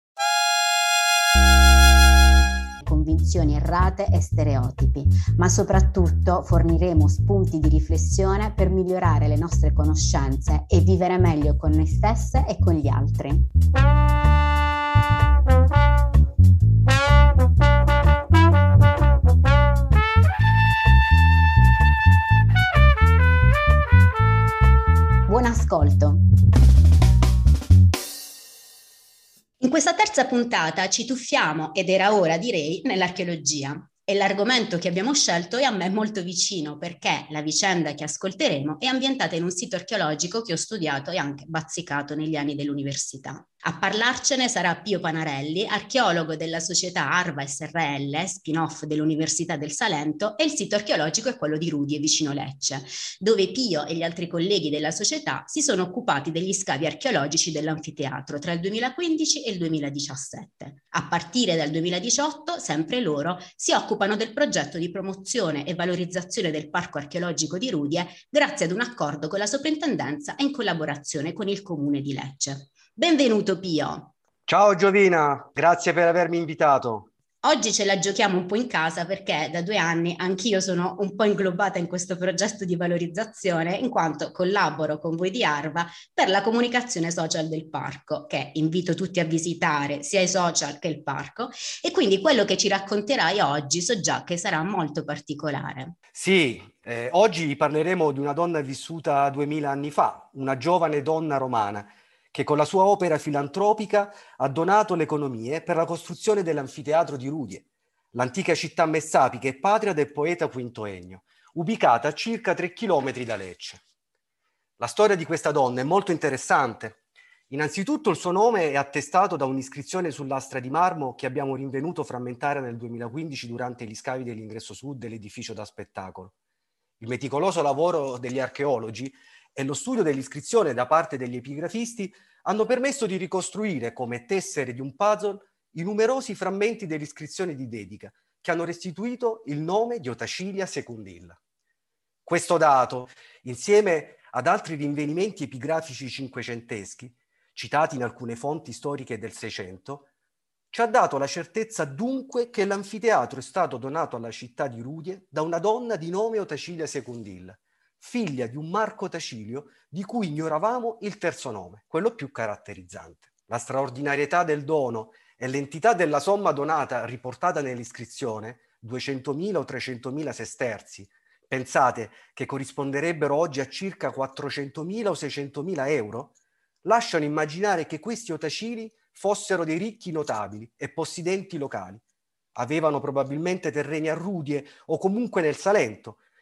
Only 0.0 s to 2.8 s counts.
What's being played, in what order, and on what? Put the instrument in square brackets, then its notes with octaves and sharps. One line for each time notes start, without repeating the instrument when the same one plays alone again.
[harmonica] F5 G#5
[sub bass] C2